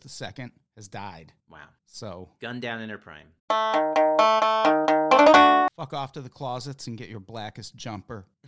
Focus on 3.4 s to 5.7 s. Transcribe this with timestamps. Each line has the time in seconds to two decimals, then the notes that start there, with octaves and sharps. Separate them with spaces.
3.50 A3
3.74 D#3
3.96 D#3
4.19 A3
4.42 A3
4.65 D#3
4.88 D#3
5.11 A3 C4
5.19 D4
5.26 D#4
5.34 A3 D4 F#4